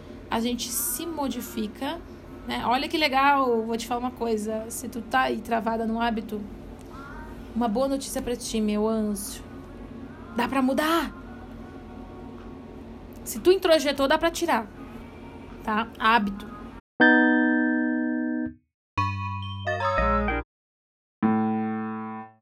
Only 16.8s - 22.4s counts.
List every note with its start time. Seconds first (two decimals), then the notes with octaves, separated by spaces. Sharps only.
17.00 B3 D#4 G6 A6
18.98 G2 B5 C#6 D#7
19.42 G7
19.67 F#4 A#4 D#5 F5 A6
19.80 C#5 A#5 C6 D#6 E6
19.98 A#1 G#3 D#5
20.28 D4 E4 G4 G#4 A#4 G5
21.23 A2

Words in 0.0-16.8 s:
a gente se modifica, né? Olha que legal, vou te falar uma coisa, se tu tá aí travada no hábito, uma boa notícia para ti, meu anjo. Dá para mudar. Se tu introjetou, dá para tirar. Tá? Hábito,